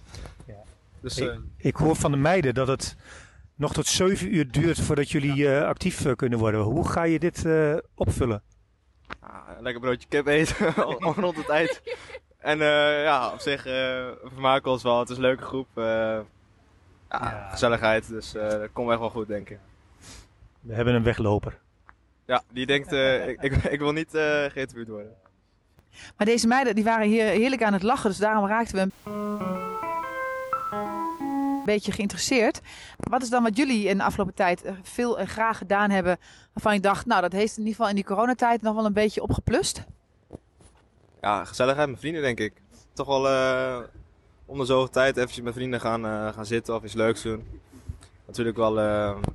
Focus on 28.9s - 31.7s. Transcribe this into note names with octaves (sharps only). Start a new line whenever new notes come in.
G#3
F#3
A4
E4
C5
E6
G#3
E4
C#4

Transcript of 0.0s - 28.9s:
Ja. Dus Ik, eh, ik hoor van de meiden dat het nog tot 7 uur duurt voordat jullie eh, actief eh, kunnen worden. Hoe ga je dit eh, opvullen? ah, lekker broodje kip eten rond de tijd. En ja, op zich, we vermaken ons wel. Het is een leuke groep. ja, Ja. gezelligheid. Dus dat komt echt wel goed, denk ik. We hebben een wegloper. Ja, die denkt, ik, ik, ik wil niet geïnterviewd worden. Maar deze meiden die waren hier heerlijk aan het lachen, dus daarom raakten we een